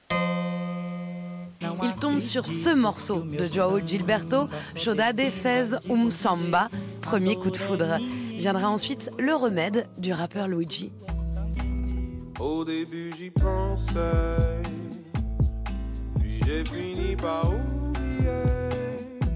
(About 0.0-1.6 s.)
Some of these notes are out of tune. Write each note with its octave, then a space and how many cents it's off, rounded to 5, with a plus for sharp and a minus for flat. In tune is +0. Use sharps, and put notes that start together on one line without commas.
F3 +15 C5 -25 D#5 -20